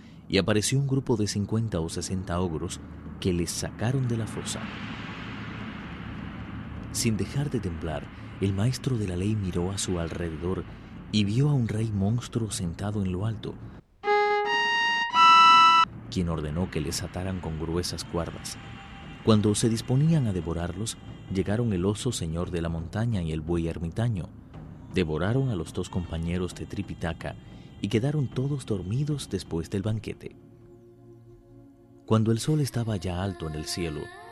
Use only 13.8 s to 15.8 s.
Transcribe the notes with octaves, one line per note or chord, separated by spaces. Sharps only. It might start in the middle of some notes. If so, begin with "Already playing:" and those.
G#4
A#5
B5 E6